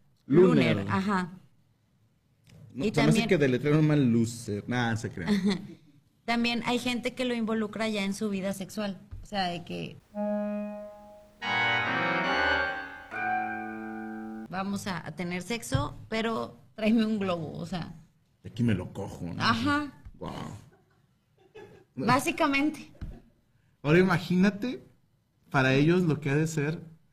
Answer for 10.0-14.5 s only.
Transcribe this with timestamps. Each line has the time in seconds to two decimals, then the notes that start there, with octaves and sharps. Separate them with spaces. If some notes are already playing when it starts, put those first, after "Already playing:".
10.14 G#3
11.42 G2 A#2 F#5 G#5 A#5 B5
11.83 E3 F#3 A#3 C4 D#4
12.23 D#2 C#4 D4 G4 C5 F#6
13.11 A2 F#5 G5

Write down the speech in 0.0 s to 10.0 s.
Lunar. lunar, ajá. No, Y se me hace también- que deletrearon mal loser. Nada, se crea. También hay gente que lo involucra ya en su vida sexual, o sea, de que